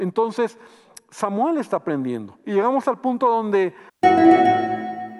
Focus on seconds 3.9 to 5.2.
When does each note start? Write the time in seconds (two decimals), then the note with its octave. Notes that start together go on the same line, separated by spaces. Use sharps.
4.03 F#2 F#4
4.17 E4
4.24 E3 G3 C4
4.31 F#4
4.45 A2 F#4